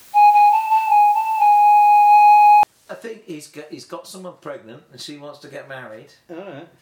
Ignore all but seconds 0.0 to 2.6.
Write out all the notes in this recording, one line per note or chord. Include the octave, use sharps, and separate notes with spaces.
G#5
G#5
A5
A5
G#5
A5
G#5